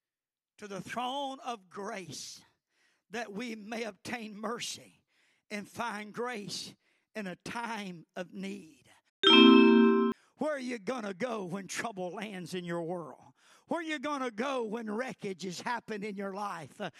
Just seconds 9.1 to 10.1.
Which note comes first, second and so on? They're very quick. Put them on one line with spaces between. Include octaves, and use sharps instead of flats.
G4 E4 A#3 C4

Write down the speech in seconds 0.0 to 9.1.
to the throne of grace that we may obtain mercy and find grace in a time of need.